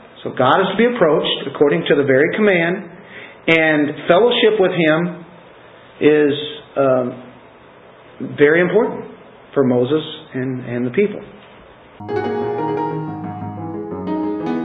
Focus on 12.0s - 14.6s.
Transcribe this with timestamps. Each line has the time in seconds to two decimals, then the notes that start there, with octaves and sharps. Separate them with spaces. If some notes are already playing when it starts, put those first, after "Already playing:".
Already playing: G#2
12.09 A#2 G#4
12.16 F#4
12.24 A#3 G#4
12.42 A#2
12.58 D#3 A#4
12.68 G#4
12.75 D#3 A#4
12.91 D#3
13.08 G#2
13.24 G#2
13.41 G#2
13.57 E3
13.74 G#3
13.91 F#2
14.07 G#3 D#4
14.23 G#3
14.40 E3
14.46 B3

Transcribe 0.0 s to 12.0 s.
So God is to be approached according to the very command. And fellowship with Him is um, very important for Moses and, and the people.